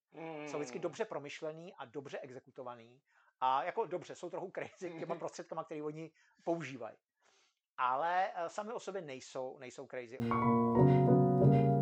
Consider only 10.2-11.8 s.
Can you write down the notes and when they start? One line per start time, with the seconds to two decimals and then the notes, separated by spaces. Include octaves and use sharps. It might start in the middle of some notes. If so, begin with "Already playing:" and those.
Already playing: A#2 A#3
10.31 C#6
10.42 A#2 A#3 B5
10.75 C#3 F#3 B3 A#5
11.07 C#3 F#3 B3
11.40 C#3 G3 A#3